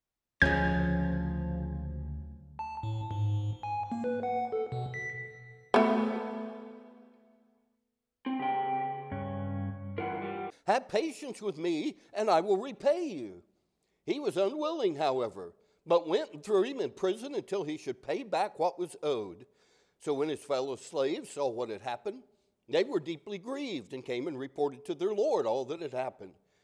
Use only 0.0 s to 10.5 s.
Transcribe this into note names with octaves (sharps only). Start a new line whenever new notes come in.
D2 C#3 F3 F#3 G#3 C#4 G6
A5
A2
G#2
G#5
A#3
B4
F#5
A4
B2
B6
A3 B3
C4
C#3 G4 G5
G2 C#4
D2 E3 F4 A#4 F#5
G3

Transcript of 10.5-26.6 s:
Have patience with me, and I will repay you. He was unwilling, however, but went and threw him in prison until he should pay back what was owed. So when his fellow slaves saw what had happened, they were deeply grieved and came and reported to their Lord all that had happened.